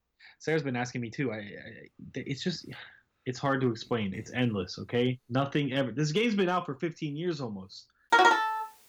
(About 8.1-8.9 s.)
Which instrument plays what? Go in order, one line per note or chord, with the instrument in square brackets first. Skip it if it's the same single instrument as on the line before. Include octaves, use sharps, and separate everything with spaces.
[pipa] A#4
F#4
A#4
A4